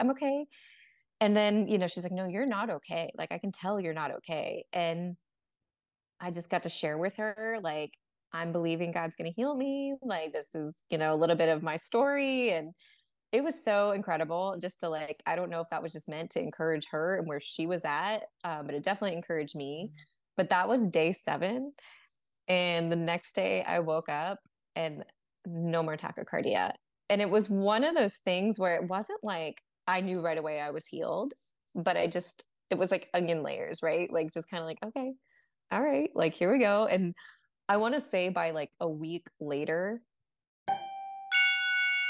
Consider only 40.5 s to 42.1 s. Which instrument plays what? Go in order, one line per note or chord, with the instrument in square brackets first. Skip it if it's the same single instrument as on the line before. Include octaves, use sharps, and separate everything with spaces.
[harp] G5
[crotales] F#6 C#7 F7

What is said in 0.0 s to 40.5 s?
I'm okay. And then, you know, she's like, no, you're not okay. Like I can tell you're not okay. And I just got to share with her, like, I'm believing God's to heal me. Like, this is, you know, a little bit of my story. And it was so incredible just to like i don't know if that was just meant to encourage her and where she was at um, but it definitely encouraged me. Mm-hmm. but that was day seven and the next day i woke up and no more tachycardia. And it was one of those things where it wasn't like i knew right away i was healed but i just it was like onion layers right? Like just kind of like okay all right like here we go. And i want to say by like a week later